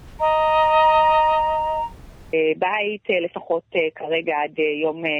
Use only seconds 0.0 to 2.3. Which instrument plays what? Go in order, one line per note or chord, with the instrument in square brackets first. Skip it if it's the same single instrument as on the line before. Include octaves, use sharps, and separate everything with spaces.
[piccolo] D#5 [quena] A#5